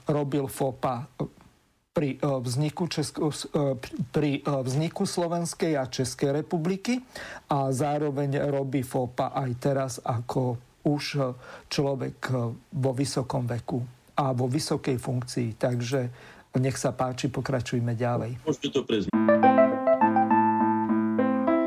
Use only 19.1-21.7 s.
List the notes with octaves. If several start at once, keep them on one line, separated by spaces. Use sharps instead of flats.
A2
D5
C4 G5
E5
C4
E5
A2 A5
G5
A2 A5
A2
A2
C4
E4